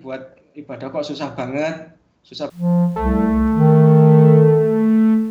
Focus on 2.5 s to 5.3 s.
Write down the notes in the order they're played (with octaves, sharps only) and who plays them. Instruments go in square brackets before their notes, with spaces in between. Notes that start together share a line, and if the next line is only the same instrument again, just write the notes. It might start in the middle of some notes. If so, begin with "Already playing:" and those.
[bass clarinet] F3
[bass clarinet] C2 [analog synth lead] A3
[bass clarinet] D#3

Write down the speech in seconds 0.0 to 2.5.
buat ibadah kok susah banget, susah